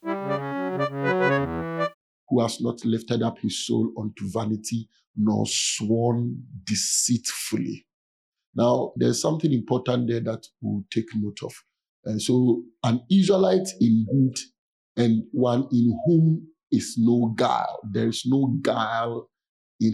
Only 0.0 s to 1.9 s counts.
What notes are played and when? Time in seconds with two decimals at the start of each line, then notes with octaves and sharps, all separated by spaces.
0.05 G3 E4
0.21 C#3
0.29 D5
0.38 C#4
0.55 F#3
0.71 C#3
0.79 D5
0.88 C#3
1.04 F#3 B4
1.20 C#3 B4
1.30 C#5
1.37 E2
1.54 E3
1.79 D5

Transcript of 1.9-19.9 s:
who has not lifted up his soul unto vanity, nor sworn deceitfully. Now, there's something important there that we'll take note of. And so, an Israelite in indeed, and one in whom is no guile. There is no guile in